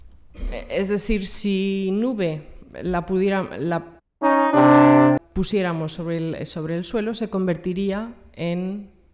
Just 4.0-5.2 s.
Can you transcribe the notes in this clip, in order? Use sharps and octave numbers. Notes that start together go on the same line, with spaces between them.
C#4 D#4
C3 D4